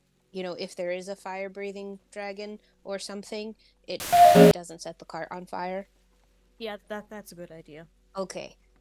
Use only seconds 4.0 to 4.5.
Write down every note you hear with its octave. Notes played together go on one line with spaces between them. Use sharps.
F5
D#5
F3 A#3 C#4 G#4 C#5